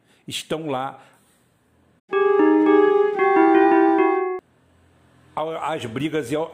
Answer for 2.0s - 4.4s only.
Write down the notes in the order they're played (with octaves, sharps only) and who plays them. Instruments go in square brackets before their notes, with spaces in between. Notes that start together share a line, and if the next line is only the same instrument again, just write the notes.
[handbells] G4 [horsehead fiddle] G#4
[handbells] D#4
[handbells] G4 [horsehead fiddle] G#4
[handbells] F#4 [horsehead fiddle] G4
[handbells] E4
F4
E4
F#4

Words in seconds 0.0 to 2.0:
estão lá